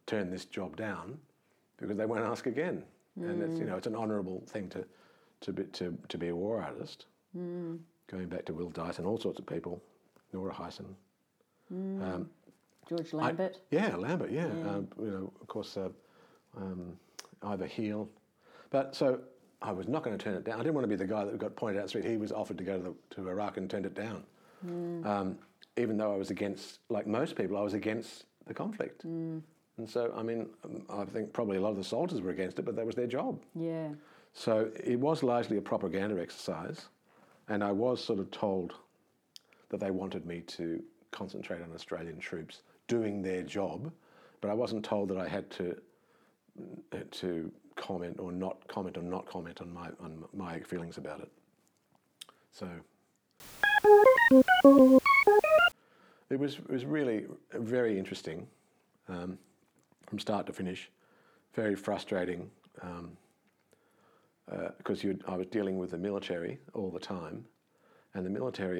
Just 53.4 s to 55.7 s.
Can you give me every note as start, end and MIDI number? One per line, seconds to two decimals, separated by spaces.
53.64 53.78 80
53.84 54.04 68
54.05 54.16 72
54.17 54.28 82
54.31 54.41 60
54.48 54.60 78
54.64 54.78 61
54.79 54.98 60
55.06 55.23 85
55.27 55.39 68
55.44 55.58 75
55.59 55.68 77